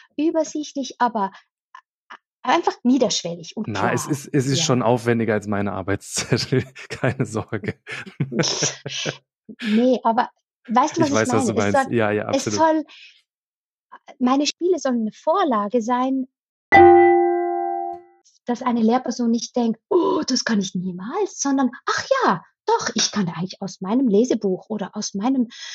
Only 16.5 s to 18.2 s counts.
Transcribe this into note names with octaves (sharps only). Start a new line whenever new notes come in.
F4 G5 B6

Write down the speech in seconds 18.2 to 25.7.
dass eine Lehrperson nicht denkt, oh, das kann ich niemals, sondern, ach ja, doch, ich kann eigentlich aus meinem Lesebuch oder aus meinem